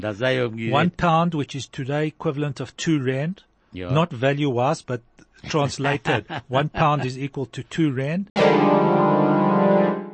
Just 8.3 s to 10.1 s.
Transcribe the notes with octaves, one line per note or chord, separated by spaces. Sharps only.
D3 D#3 F3 G3 G#3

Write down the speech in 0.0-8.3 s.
Um One pound, which is today equivalent of two rand. Ja. Not value-wise, but translated. one pound is equal to two rand.